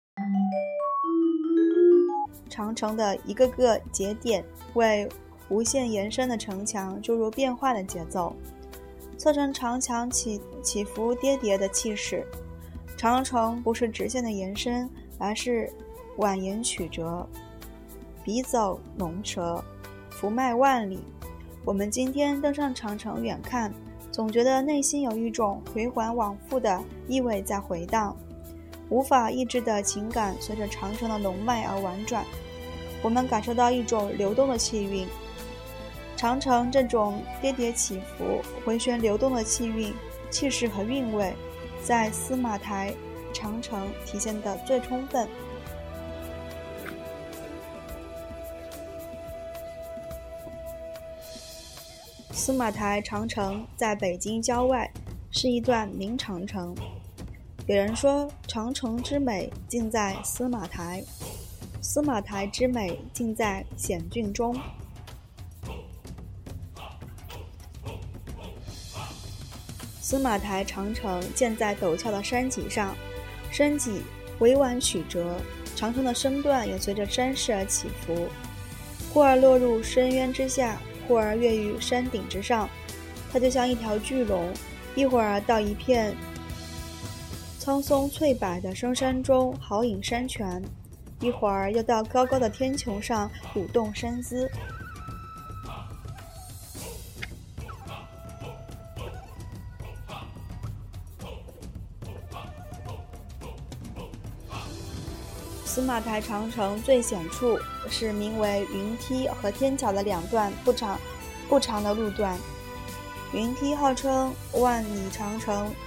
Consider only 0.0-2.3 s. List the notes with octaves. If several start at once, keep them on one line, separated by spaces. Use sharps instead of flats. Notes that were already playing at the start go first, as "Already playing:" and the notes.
G3
F#5
D5
C#6
E4
D#4
E4
G#4
F4
D4
G#5